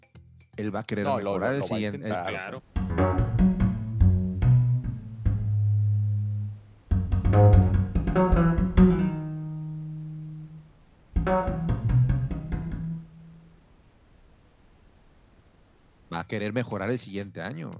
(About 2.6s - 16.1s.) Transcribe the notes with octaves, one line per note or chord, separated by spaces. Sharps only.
F#2
E2
F#2
A2
F#3
A2
F#2
B2
A2
G#2
F#2
F#2
F#2
G#2
F#2
F#2
E3
E3
F#3
D#3
E3
F#3
F#3
E3
D#3
E3
F#3
E3
A2
B2
C#3
D#3
E3
E3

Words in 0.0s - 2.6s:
él va a querer No, mejorar lo- el lo va a siguiente, intentar, él claro.